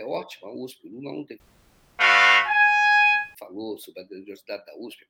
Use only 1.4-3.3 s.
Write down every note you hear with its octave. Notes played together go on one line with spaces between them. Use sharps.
A3 D4 F#4 B4 F5
G#5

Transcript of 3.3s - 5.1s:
falou sobre a grandiosidade da USP,